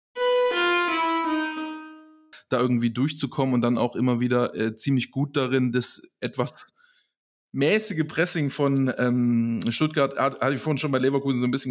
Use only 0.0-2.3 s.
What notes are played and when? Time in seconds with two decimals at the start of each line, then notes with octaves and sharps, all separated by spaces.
0.18 B4
0.54 F4
0.91 E4
1.27 D#4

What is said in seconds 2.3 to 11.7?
da irgendwie durchzukommen und dann auch immer wieder äh, ziemlich gut darin, das etwas mäßige Pressing von ähm, Stuttgart, hat, hatte ich vorhin schon bei Leverkusen so ein bisschen